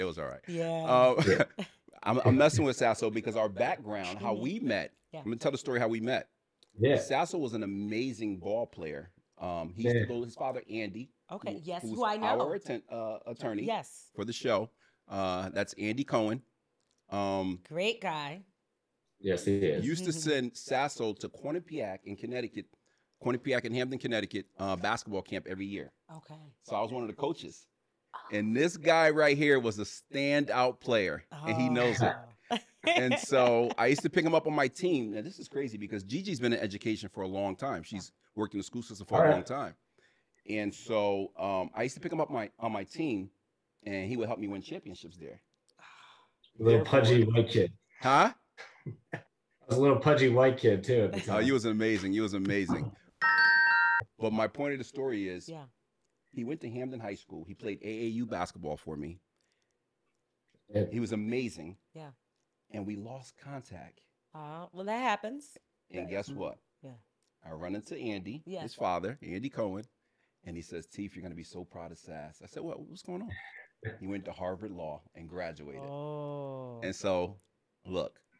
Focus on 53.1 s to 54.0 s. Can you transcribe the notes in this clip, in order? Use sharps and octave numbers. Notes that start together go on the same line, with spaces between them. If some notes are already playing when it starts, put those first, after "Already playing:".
A#5 E6 G6 A#6
A6
G6
A6
A#5 F6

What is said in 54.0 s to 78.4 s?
But my point of the story is yeah. he went to Hamden High School. He played AAU basketball for me. Yeah. He was amazing. Yeah. And we lost contact. Uh, well, that happens. And Right. guess what? Yeah. I run into Andy, Yeah. his father, Andy Cohen, and he says, Teef, you're going to be so proud of Sass. I said, what? What's going on? He went to Harvard Law and graduated. Oh. And so, look,